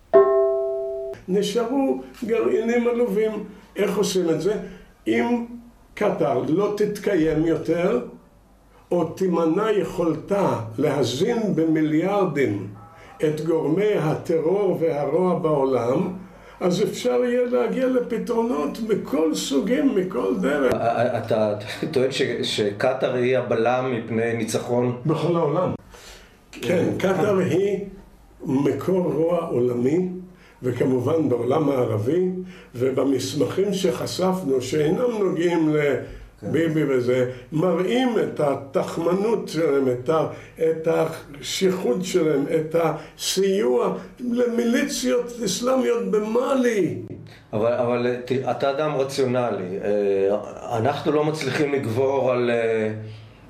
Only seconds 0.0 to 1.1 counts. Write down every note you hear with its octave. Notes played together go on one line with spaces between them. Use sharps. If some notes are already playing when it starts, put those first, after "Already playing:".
G4 E5